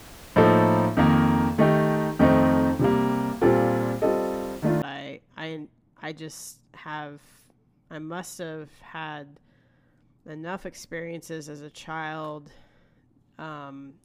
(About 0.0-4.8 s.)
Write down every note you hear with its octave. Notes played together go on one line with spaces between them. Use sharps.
A2 F3 A#3 D#4 A4
F2 D#3 A#3
D#3 A3 D#4 G4
F2 D#3 A3 C4 D#4
C3 G3 A#3
A#2 G3 C4 F4 A4
G3 C4 F4 A4 D#5
D#3 A3 D4 F4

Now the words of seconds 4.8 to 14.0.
I I I just have I must have had enough experiences as a child um,